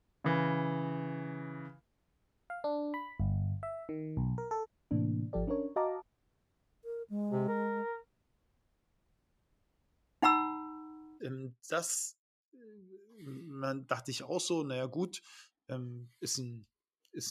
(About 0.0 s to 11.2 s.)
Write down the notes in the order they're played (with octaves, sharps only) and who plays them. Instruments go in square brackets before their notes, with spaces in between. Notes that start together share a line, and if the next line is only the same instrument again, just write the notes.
[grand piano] C#3 E3
[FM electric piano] F5
D4
B5
G1
E5
D#3
B1
A#4
A4
A2 C3 E3 A#3 D4
G#1 F3 G4 A4 D5
C#4 D4 A#4 C#5
F#4 D#5 F5 A5 A#5 D6
[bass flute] A#4
G#3
[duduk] C3
A#4
[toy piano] D#4 F#5 A#5 B5 E6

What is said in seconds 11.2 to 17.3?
ähm, das, äh, man dachte ich auch so, naja, gut, ähm, ist ein, ist